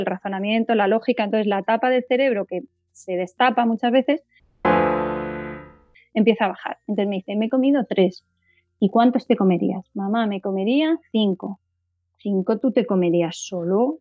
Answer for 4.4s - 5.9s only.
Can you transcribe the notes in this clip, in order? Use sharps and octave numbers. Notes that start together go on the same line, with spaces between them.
D2 D3 F3 B4 G#5 C6